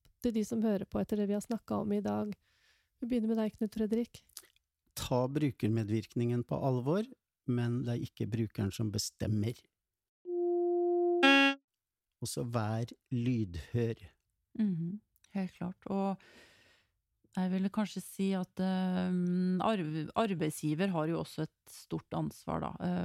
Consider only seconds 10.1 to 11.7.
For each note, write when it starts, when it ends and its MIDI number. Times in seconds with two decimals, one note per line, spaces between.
10.28 11.41 65
11.23 11.49 61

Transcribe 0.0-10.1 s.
til de som hører på etter det vi har snakka om i dag Vi begynner med deg, Knut Fredrik. Ta brukermedvirkningen på alvor, men det er ikke brukeren som bestemmer.